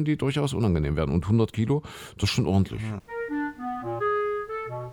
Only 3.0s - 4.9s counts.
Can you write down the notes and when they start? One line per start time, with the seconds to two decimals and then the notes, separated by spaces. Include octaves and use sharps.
3.08 A#4
3.29 D4
3.58 B3
3.83 A#2
4.00 G#4
4.49 A4
4.68 B2